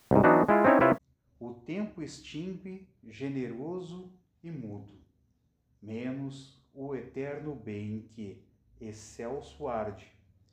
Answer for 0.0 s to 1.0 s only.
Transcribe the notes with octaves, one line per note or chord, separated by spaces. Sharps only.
C2 G#2
E3 F#3 B3 D4 D#4 F#4
G#3 E4 F4
C4 C#4 D#4 E4 C#5
C3 E4 F4 B4 C#5 E5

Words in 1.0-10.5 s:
O tempo extingue, generoso e mudo, menos o eterno bem que, excelso arde,